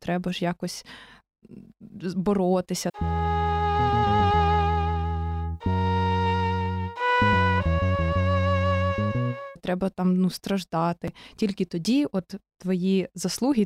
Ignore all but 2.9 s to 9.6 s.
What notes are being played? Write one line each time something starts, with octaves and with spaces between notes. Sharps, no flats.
E2 G#4
B2
A#2
G#2
F#2
E2
F#2 A#4
B4
G#2
F#2
E2 C#5
F#2
E2
F#2
G#2
B2